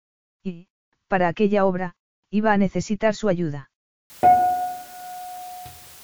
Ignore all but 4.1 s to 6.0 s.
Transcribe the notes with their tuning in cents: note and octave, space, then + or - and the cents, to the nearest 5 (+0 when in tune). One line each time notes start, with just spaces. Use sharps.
F#5 -35